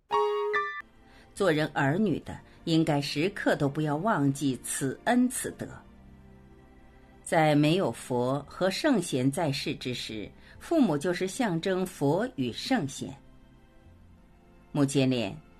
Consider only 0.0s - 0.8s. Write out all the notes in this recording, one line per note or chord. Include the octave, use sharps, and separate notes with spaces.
G#4 G#5 A#5 C#6
D6 A6 B6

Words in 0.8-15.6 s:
做人儿女的。”应该时刻都不要忘记此恩此德。在没有佛和圣贤在世之时，父母就是象征佛与圣贤。目犍连，